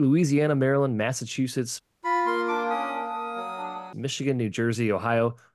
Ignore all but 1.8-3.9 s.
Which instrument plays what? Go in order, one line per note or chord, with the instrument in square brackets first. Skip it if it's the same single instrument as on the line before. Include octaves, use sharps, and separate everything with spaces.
[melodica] F4 B5
A#3 C6
D4 D6
C#4 D#6
A#3
A#3
F#3
D4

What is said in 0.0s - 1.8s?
Louisiana, Maryland, Massachusetts,